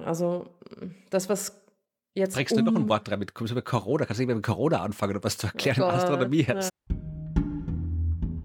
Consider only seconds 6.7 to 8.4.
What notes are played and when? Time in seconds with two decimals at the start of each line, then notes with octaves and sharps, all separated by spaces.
6.90 D#3
7.36 D4
7.68 E2
8.22 E2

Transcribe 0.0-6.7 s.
Also das, was jetzt. Bringst um du noch ein Wort dran mit Corona? Kannst du nicht mit Corona anfangen, oder was zu erklären oh, Astronomie hast?